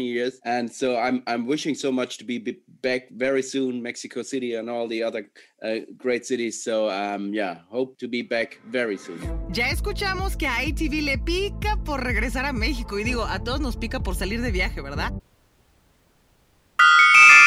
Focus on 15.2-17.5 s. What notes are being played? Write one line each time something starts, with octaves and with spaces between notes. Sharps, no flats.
D#6 F6 F#6 B6
C#7
D#6 D7 E7
D6 A6 C7 D7 D#7